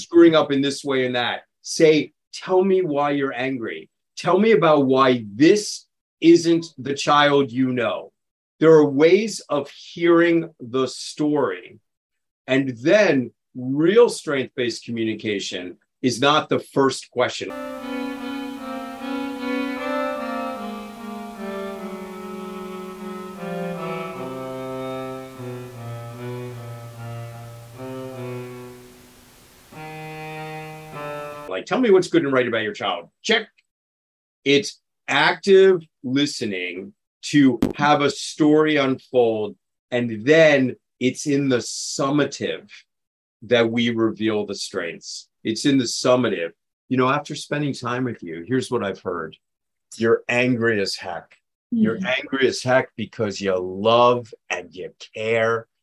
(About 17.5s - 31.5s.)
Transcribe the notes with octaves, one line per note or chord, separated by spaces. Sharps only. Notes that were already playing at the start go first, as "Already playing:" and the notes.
Already playing: C4 D4
B3 C#4
B3 C#4
A#3 C4
B3 C#4
B3 C#4
C4 D4
A#3 C4
G#3 A#3
G#3 A#3
G3 A3
F#3 G#3
F#3 G#3
F3 G3
E3 F#3
C3
B2
A#2
B2
A#2
A#2
C3
B2
D#3
D3